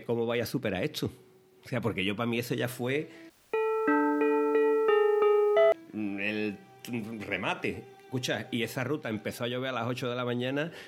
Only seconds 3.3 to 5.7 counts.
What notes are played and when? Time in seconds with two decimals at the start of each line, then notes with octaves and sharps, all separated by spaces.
3.53 A4
3.88 D4
4.21 A4
4.55 A4
4.88 G#4
5.22 G#4
5.57 E5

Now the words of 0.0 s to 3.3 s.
¿Cómo vaya a superar esto? O sea, porque yo para mí eso ya fue